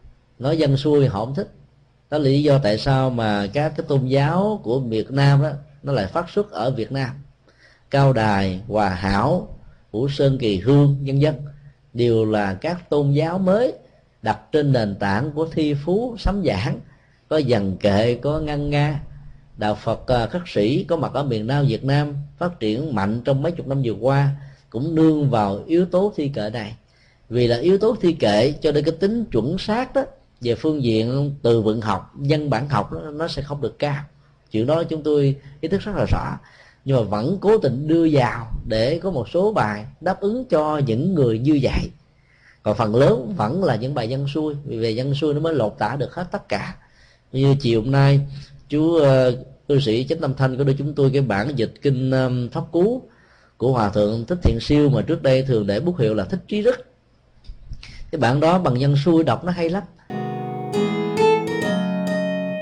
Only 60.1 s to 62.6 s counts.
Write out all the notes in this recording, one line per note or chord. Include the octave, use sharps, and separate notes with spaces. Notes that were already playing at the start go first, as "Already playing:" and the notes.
Already playing: C3 D#3 G#3 B3 F#4
A2 E3 G#3 B3 G#4
A4
A#4
C#3 F#3 A3 D#5
D#5